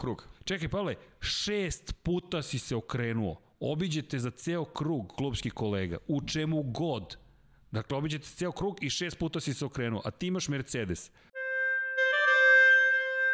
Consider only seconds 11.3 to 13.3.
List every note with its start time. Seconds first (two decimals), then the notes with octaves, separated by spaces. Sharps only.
11.35 C5
11.97 C5
12.13 D5
12.27 C5
12.89 C5